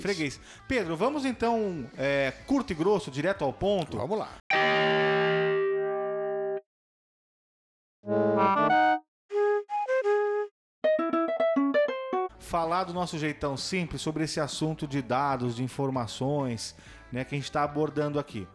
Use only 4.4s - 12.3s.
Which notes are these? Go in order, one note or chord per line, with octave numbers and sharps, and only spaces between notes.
G4 D#5 G5
A2 G#3
G3
D#3 A3 D4
D#4 F#5
G#4
G#5
C5
G#4
D#5
E4
E4
E5
E5
C#4
D5
C5
F#4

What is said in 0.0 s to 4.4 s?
Freguês. Pedro, vamos então, é, curto e grosso, direto ao ponto. Vamos lá.